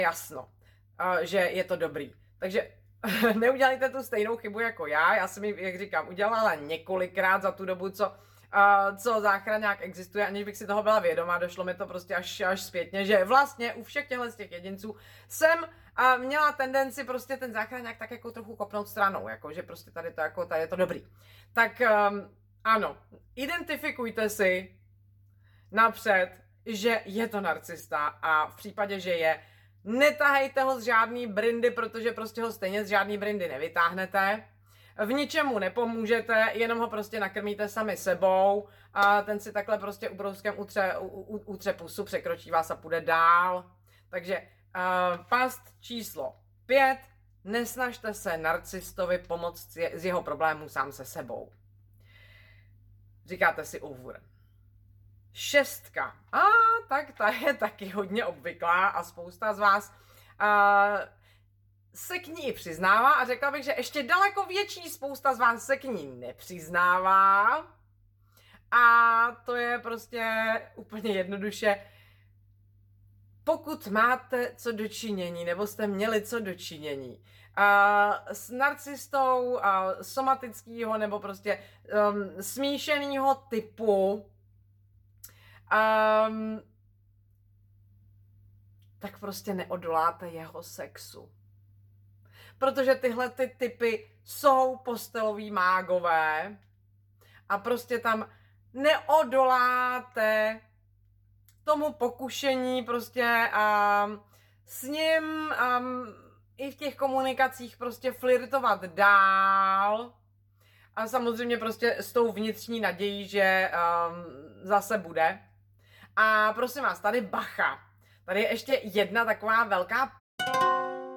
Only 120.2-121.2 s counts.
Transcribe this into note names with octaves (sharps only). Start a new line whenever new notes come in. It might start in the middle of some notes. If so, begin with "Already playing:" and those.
F#5
C4
C5
F#4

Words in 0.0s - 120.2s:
jasno, eh, že je to dobrý. Takže neudělejte tu stejnou chybu jako já. Já jsem ji, jak říkám, udělala několikrát za tu dobu, co, uh, co záchranák existuje, aniž bych si toho byla vědomá. Došlo mi to prostě až, až zpětně, že vlastně u všech těchto těch jedinců jsem uh, měla tendenci prostě ten záchranák tak jako trochu kopnout stranou, jako že prostě tady to jako, tady je to dobrý. Tak um, ano, identifikujte si napřed, že je to narcista a v případě, že je, netahejte ho z žádný brindy, protože prostě ho stejně z žádný brindy nevytáhnete. V ničemu nepomůžete, jenom ho prostě nakrmíte sami sebou a ten si takhle prostě ubrouskem utře, utře pusu, překročí vás a půjde dál. Takže uh, past číslo 5. Nesnažte se narcistovi pomoct z jeho problémů sám se sebou. Říkáte si uvůr. Šestka. A tak ta je taky hodně obvyklá a spousta z vás uh, se k ní přiznává a řekla bych, že ještě daleko větší spousta z vás se k ní nepřiznává. A to je prostě úplně jednoduše, pokud máte co dočinění, nebo jste měli co dočinění uh, s narcistou uh, somatického nebo prostě um, smíšeného typu, um, tak prostě neodoláte jeho sexu. protože tyhle ty typy jsou posteloví mágové a prostě tam neodoláte tomu pokušení prostě um, s ním um, i v těch komunikacích prostě flirtovat dál a samozřejmě prostě s tou vnitřní nadějí, že um, zase bude. A prosím vás, tady bacha. Tady je ještě jedna taková velká